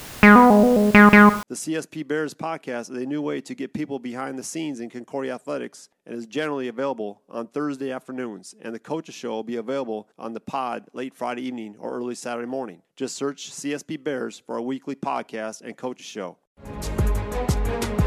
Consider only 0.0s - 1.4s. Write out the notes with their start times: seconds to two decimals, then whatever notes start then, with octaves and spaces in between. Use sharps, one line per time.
0.23 G#3
0.36 B3
0.50 G#3
0.63 B3
0.76 G#3
0.95 G#3
1.13 G#3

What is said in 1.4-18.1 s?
The CSP Bears podcast is a new way to get people behind the scenes in Concordia athletics and is generally available on Thursday afternoons. And the coaches show will be available on the pod late Friday evening or early Saturday morning. Just search CSP Bears for our weekly podcast and coaches show.